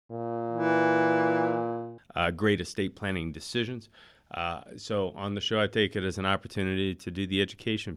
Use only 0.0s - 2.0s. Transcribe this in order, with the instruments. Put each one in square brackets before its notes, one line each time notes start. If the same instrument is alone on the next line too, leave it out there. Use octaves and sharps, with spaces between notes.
[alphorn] A#2
[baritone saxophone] E3